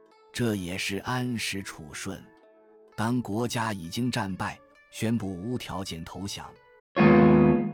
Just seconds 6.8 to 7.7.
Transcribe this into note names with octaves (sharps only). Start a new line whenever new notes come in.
D#2 G#3 B3 F4 C#5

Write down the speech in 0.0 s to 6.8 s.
这也是安时处顺。当国家已经战败，宣布无条件投降，